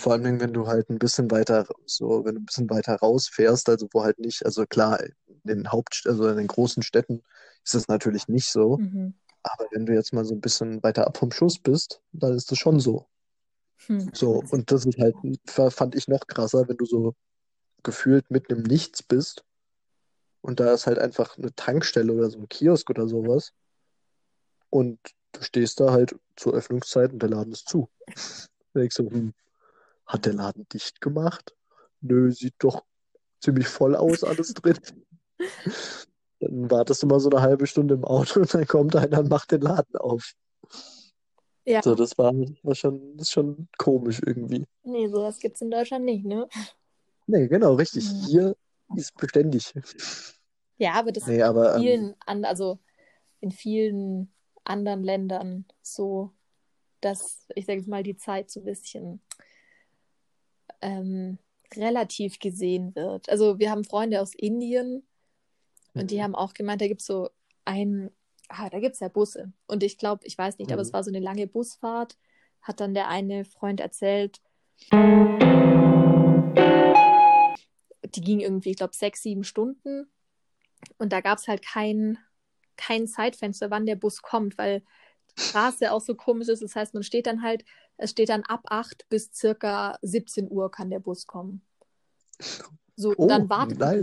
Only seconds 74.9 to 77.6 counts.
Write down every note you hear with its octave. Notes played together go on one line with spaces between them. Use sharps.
G#3 A3
D#3 E3 F#3 C4 B4 C5
D4 E4 F#4 C5
G#5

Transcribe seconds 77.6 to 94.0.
die ging irgendwie, ich glaube, sechs, sieben Stunden. Und da gab es halt kein, kein Zeitfenster, wann der Bus kommt, weil die Straße auch so komisch ist. Das heißt, man steht dann halt, es steht dann ab 8 bis circa 17 Uhr kann der Bus kommen. So, Oh, und dann wartet man nice.